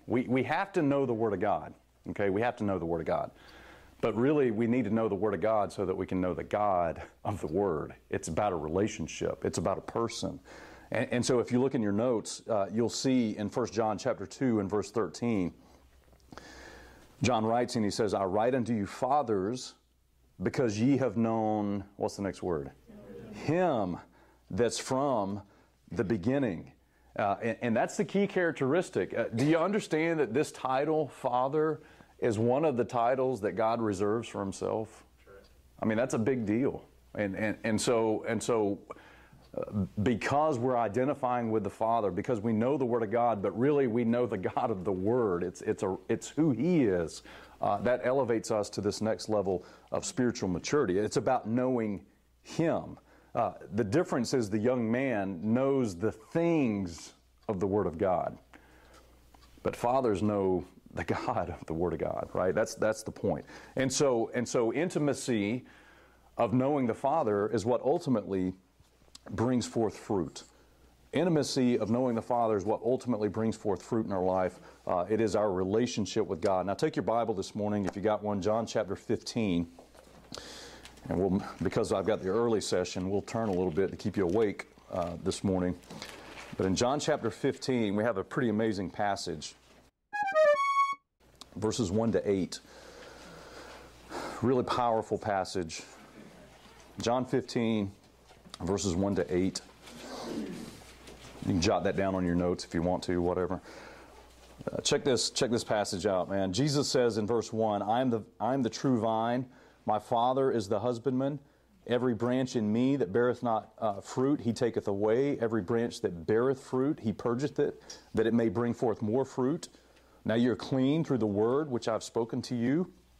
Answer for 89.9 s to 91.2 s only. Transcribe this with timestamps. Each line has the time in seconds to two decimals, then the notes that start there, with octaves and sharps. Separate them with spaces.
90.14 G#5
90.24 G5
90.34 D#5
90.45 D5
90.55 C#6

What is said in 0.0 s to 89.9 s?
We, we have to know the Word of God. Okay, we have to know the Word of God. But really, we need to know the Word of God so that we can know the God of the Word. It's about a relationship, it's about a person. And, and so if you look in your notes, uh, you'll see in 1 John chapter 2 and verse 13, John writes and he says, I write unto you fathers because ye have known, what's the next word? Him that's from the beginning. Uh, and, and, that's the key characteristic. Uh, do you understand that this title, Father, is one of the titles that God reserves for Himself? I mean, that's a big deal. And, and, and so, and so uh, because we're identifying with the Father, because we know the Word of God, but really we know the God of the Word, it's, it's, a, it's who He is, uh, that elevates us to this next level of spiritual maturity. It's about knowing Him. Uh, the difference is the young man knows the things of the Word of God, but fathers know the God of the Word of God, right? That's, that's the point. And so, and so intimacy of knowing the Father is what ultimately brings forth fruit. Intimacy of knowing the Father is what ultimately brings forth fruit in our life. Uh, it is our relationship with God. Now, take your Bible this morning, if you got one, John chapter 15. And we'll, because I've got the early session, we'll turn a little bit to keep you awake uh, this morning. But in John chapter 15, we have a pretty amazing passage,